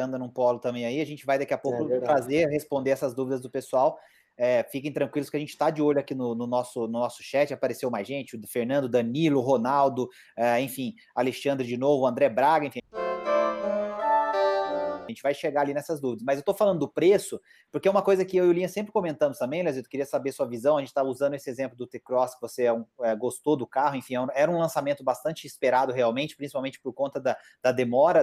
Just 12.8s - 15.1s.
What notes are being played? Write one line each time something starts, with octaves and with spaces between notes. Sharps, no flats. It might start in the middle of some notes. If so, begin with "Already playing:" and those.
F#3 A3 F4 F#4 C5
A3 E4 C5 D5
G#3
D4 E5 A5
G4 D5
F#2 F3 D4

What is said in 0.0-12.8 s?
anda num polo também aí, a gente vai daqui a pouco é, fazer, responder essas dúvidas do pessoal, é, fiquem tranquilos que a gente está de olho aqui no, no, nosso, no nosso chat. Apareceu mais gente: o Fernando, Danilo, Ronaldo, é, enfim, Alexandre de novo, André Braga, enfim,